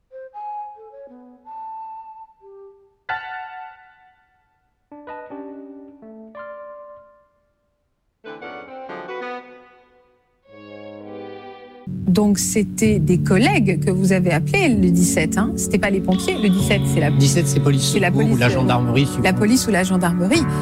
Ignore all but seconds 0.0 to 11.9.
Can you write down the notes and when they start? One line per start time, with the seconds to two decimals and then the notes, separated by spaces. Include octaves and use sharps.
0.12 C5
0.33 G#5
0.76 A4
0.91 C#5
1.09 B3
1.45 A5
2.41 G4
3.09 F#5 A5 F6 F#6 A6 B6
4.92 D4
5.07 B4 D#5 A5
5.30 C#4 D4 G4
6.02 A3
6.35 D5 C6 F6
8.24 D3 E3 A3 C4 B4
8.40 F2 G#2 B3 C#4 D4 F#5
8.68 C4
8.87 D3 F3 F#3 G#3 C4
9.08 F#4 B4
9.21 B3
10.50 G#2 C#5
11.04 B3 G4